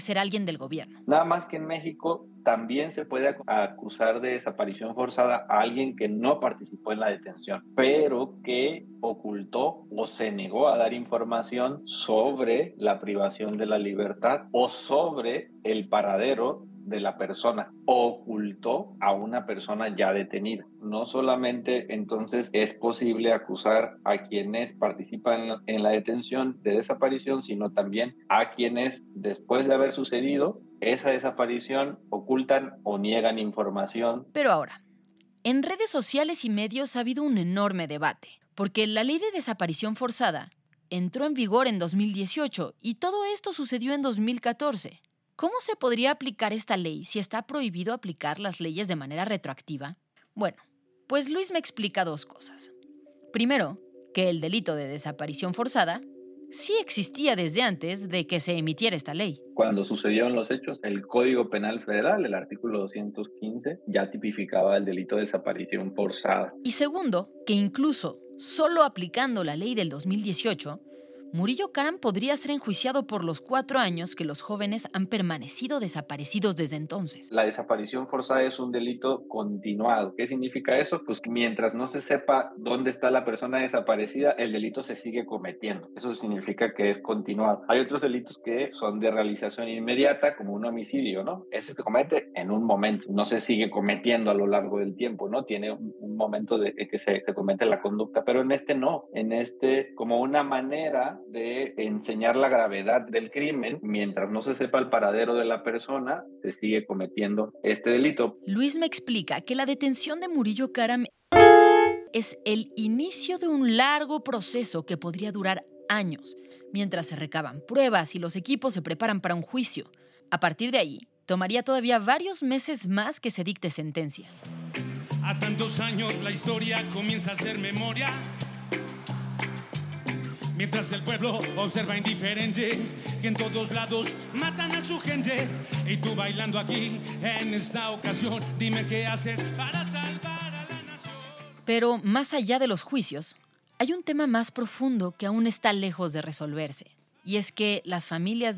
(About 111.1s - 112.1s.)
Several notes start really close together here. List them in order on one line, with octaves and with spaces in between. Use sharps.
F4 A4 G#4